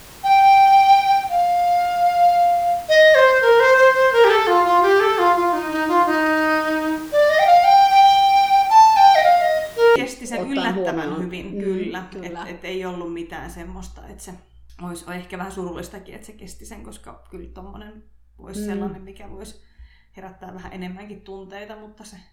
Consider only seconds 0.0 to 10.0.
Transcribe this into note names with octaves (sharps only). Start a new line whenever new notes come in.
G5
F5
D#5
C5
A#4
C5
C5
C5
A#4
G4
A4
F4
F4
G4
A4
F4
F4
D#4
D#4
F4
D#4
D5
D#5
G5
F5
G5
G5
A5
G5
D#5
F5
D#5
A#4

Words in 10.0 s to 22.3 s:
Kesti sen yllättävän huomioon. hyvin, mm, kyllä. kyllä. Että et ei ollut mitään semmoista, että se olisi ehkä vähän surullistakin, että se kesti sen, koska kyllä tuommoinen voisi mm. sellainen, mikä voisi herättää vähän enemmänkin tunteita, mutta se